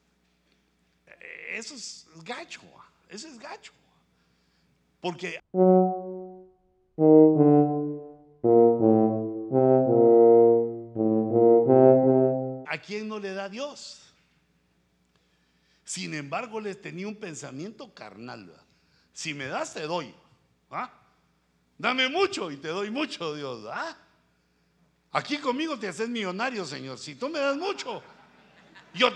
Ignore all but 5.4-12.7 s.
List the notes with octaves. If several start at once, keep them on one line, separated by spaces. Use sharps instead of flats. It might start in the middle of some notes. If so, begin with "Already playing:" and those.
F#3
D#3
D3
A#2
A2
C3
A#2
A2
A#2
C3
C3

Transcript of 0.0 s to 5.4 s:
Eso es gacho, eso es gacho. Porque